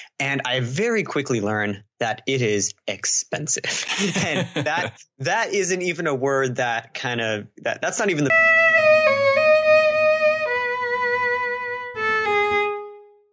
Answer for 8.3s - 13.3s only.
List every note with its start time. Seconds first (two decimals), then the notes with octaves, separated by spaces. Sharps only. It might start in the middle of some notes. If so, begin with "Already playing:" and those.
Already playing: E5
8.77 D#5
9.07 C#5
9.36 D#5
9.65 D#5
9.93 D#5
10.52 B4
11.96 A4
12.25 G#4